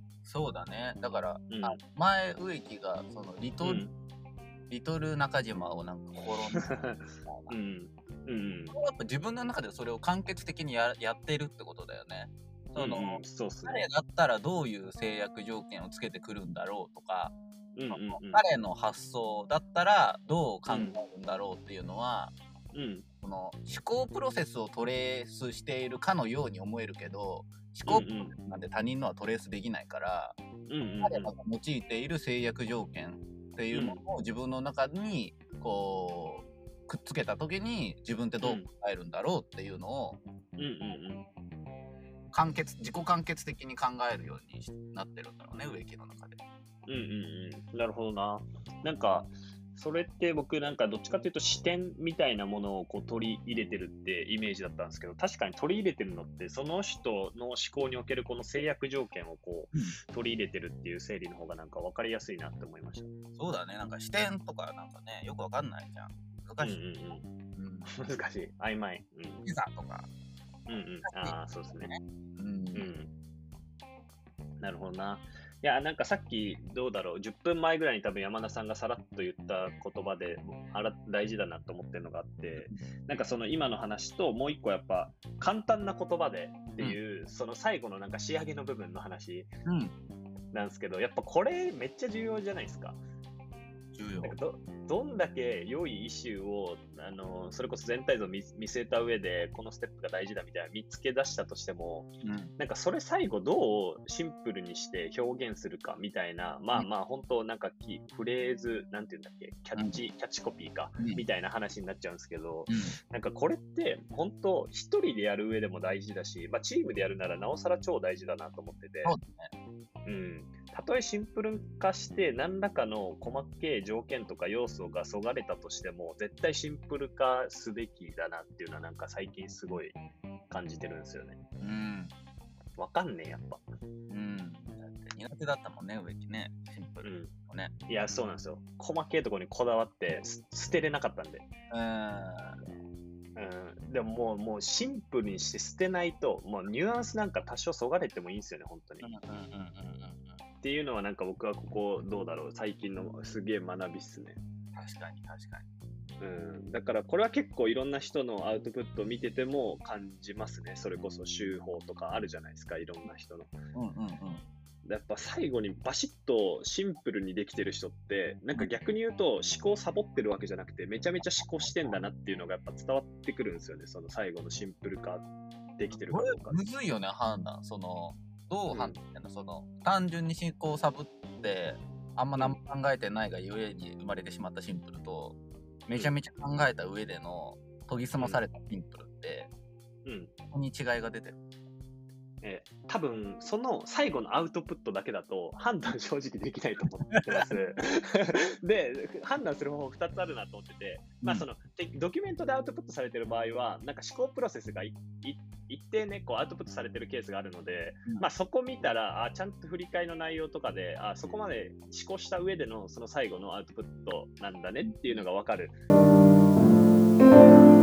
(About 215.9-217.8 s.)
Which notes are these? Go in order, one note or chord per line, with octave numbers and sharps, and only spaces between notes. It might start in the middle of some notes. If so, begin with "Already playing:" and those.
Already playing: G2 D#3 D4
A2 F3
C4
A2 F3 D4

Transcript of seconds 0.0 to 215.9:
そうだね。だから、うんあ前植木がそのリトル、うん。リトル中島をなんか心にみたいな。うん。うん。やっぱ自分の中でそれを完結的にややってるってことだよね。その、うんうんそうっすね。彼だったらどういう制約条件をつけてくるんだろうとか、うんうんうん。彼の発想だったらどう考えるんだろうっていうのは、うん。この思考プロセスをトレースしているかのように思えるけど思考プロセスなんて他人のはトレースできないから、うんうん彼らが用いている制約条件っていうものを自分の中にこうくっつけた時に自分ってどう考えるんだろうっていうのをうんうん完結自己完結的に考えるようになってるんだろうね植木の中で。うん。うんうんうん。なるほどな。なんか、それって僕なんかどっちかというと視点みたいなものをこう取り入れてるってイメージだったんですけど確かに取り入れてるのってその人の思考におけるこの制約条件をこう取り入れてるっていう整理の方がなんか分かりやすいなって思いました。そうだねなんか視点とかなんかねよくわかんないじゃん難しい。うんうんうんうん、難しい。曖昧。うんピザとか。うんうん。ああ、そうですね。うんうん。なるほどな。いや、なんかさっきどうだろう、10分前ぐらいに多分山田さんがさらっと言った言葉で あら大事だなと思ってるのがあって、なんかその今の話ともう一個やっぱ簡単な言葉でっていう、その最後のなんか仕上げの部分の話うん。なんですけど、やっぱこれめっちゃ重要じゃないですか。なんかどどんだけ良いイシューをあのそれこそ全体像を見見据えた上でこのステップが大事だみたいな見つけ出したとしてもうん。なんかそれ最後どうシンプルにして表現するかみたいなまあまあ本当なんかキフレーズなんていうんだっけキャッチ、キャッチコピーかうん。みたいな話になっちゃうんですけどうん。なんかこれって本当一人でやる上でも大事だし、まあ、チームでやるならなおさら超大事だなと思ってて。うん、たとえシンプル化して何らかの細けい条件とか要素がそがれたとしても絶対シンプル化すべきだなっていうのはなんか最近すごい感じてるんですよね。うん。わかんねえやっぱ。うん。だって苦手だったもんね、植木ね。シンプルうん。のね。いやそうなんですよ。細けいところにこだわってす捨てれなかったんで。うん。うん、でももうもうシンプルにして捨てないともうニュアンスなんか多少そがれてもいいんですよね本当に。うんうんうんうんうんっていうのはなんか僕はここどうだろう最近のすげえ学びっすね。確かに確かに。うん、だからこれは結構いろんな人のアウトプットを見てても感じますね。それこそ手法とかあるじゃないですか、いろんな人の。うんうんうん。やっぱ最後にバシッとシンプルにできてる人って、なんか逆に言うと思考サボってるわけじゃなくて、めちゃめちゃ思考してんだなっていうのがやっぱ伝わってくるんですよね。その最後のシンプル化できてるかどうか。むずいよね、判断。その、どう判断してんの、その、単純に進行をサボって、あんま何も考えてないがゆえに生まれてしまったシンプルと、めちゃめちゃ考えた上での研ぎ澄まされたシンプルって、うん。ここに違いが出てる。えー多分その最後のアウトプットだけだと判断正直できないと思ってます。で、判断する方法2つあるなと思ってて、まあ、そのてドキュメントでアウトプットされてる場合は、なんか思考プロセスがいい 一定ね、こうアウトプットされてるケースがあるので、うん。まあ、そこ見たらあ、ちゃんと振り返りの内容とかで、あそこまで思考した上でのその最後のアウトプットなんだねっていうのが分かる、